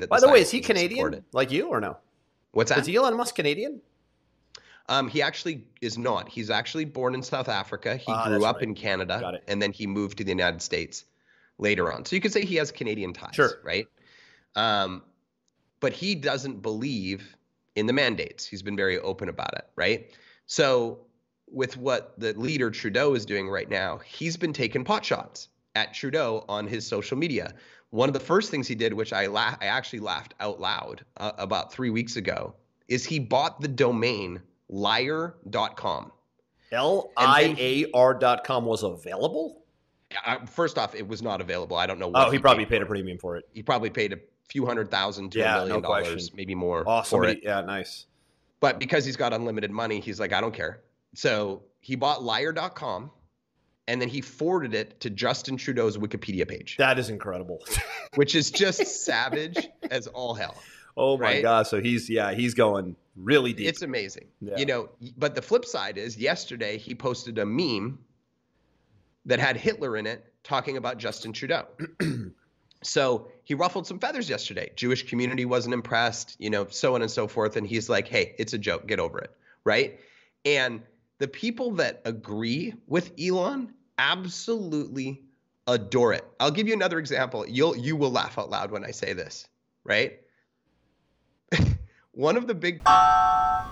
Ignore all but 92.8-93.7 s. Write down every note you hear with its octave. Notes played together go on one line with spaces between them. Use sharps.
F#5 A5 C#6 D6 E6 G6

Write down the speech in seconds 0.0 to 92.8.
that. By the, the way, is he Canadian, like you, or no? What's that? Is Elon Musk Canadian? Um, he actually is not. He's actually born in South Africa. He ah, grew up right. in Canada, and then he moved to the United States later on. So you could say he has Canadian ties, sure. right? Um, but he doesn't believe in the mandates. He's been very open about it, right? So with what the leader Trudeau is doing right now, he's been taking pot shots at Trudeau on his social media. One of the first things he did, which I la- I actually laughed out loud uh, about three weeks ago, is he bought the domain liar.com. L I A R.com was available? Uh, first off, it was not available. I don't know. What oh, he, he probably paid, paid a premium for it. He probably paid a few hundred thousand to yeah, a million no dollars, question. maybe more. Awesome. For it. Yeah, nice. But because he's got unlimited money, he's like, I don't care. So he bought liar.com and then he forwarded it to Justin Trudeau's Wikipedia page. That is incredible. which is just savage as all hell. Oh my right? god! So he's yeah, he's going really deep. It's amazing, yeah. you know. But the flip side is, yesterday he posted a meme that had Hitler in it talking about Justin Trudeau. so he ruffled some feathers yesterday. Jewish community wasn't impressed, you know, so on and so forth. And he's like, "Hey, it's a joke. Get over it." Right? And the people that agree with Elon absolutely adore it. I'll give you another example. You'll you will laugh out loud when I say this, right? One of the big